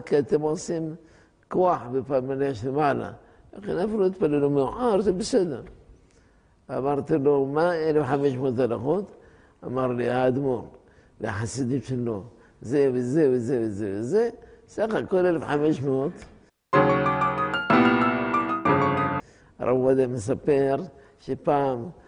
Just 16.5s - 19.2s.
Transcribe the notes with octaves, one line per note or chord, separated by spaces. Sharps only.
D#2 C#3 F#3 C6
C#6
D6
D6
D#6
F6
C2 A#2 G3 B3 E6
F6
E6
D6
D#6
G1 F2 C#3 D6
C#6
D#6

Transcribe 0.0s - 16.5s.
כי אתם עושים כוח בפרמליה של מעלה. לכן אפילו התפללו מאוחר, זה בסדר. אמרתי לו, מה 1,500 הלכות? אמר לי, האדמו"ר, והחסידים שלו, זה וזה וזה וזה וזה, סך הכל 1,500.